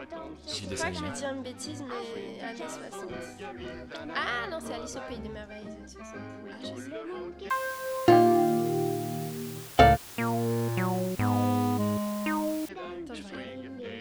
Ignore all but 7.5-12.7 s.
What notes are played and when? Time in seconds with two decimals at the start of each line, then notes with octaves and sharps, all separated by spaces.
7.51 C5
8.08 A#2 D#3 F4 G4
9.79 C#2 A2 A4 A#4 D5 F5
10.18 A#2 A#3
10.77 F#3
11.19 G#2 B3
11.78 G#3
12.26 D#4